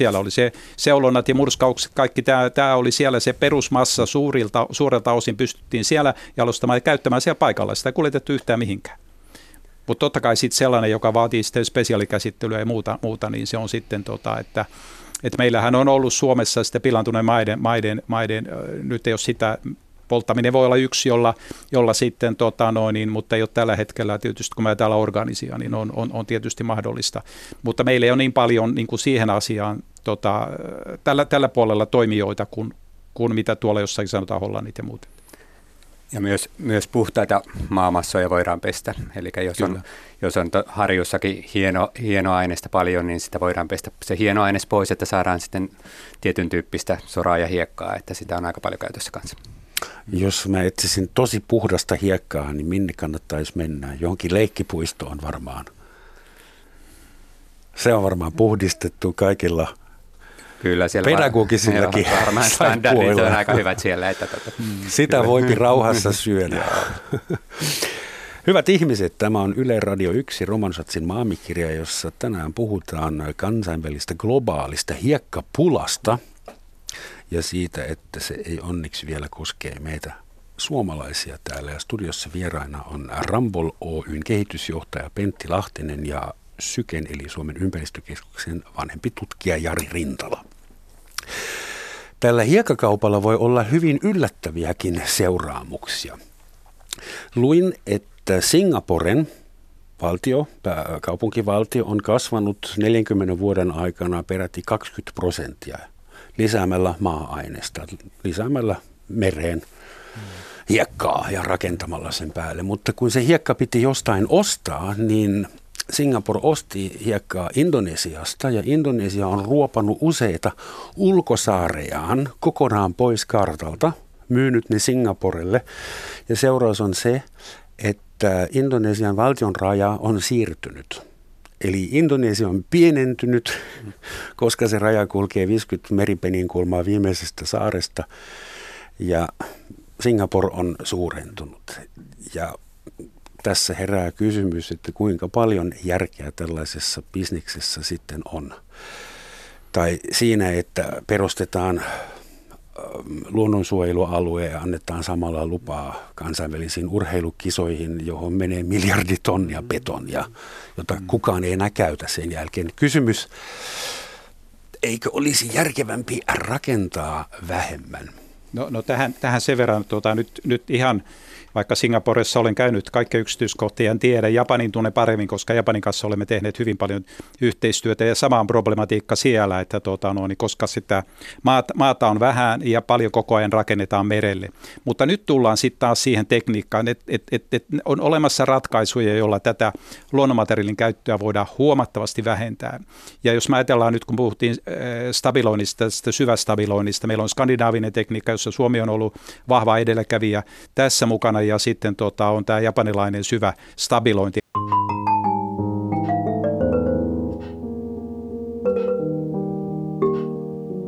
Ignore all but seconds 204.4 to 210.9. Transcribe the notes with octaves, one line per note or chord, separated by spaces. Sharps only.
G#2 C6
B5
G#2 A#5
A5
G3 G#5
G#2
E3 G5
F5
A3 E5
D5
E2 C5
B4
C5
E3
E2
A#3
A#3
A#3
G3 B4
A#4
B4
D#3
G3
D#3
A#3 G4
A#3
F#3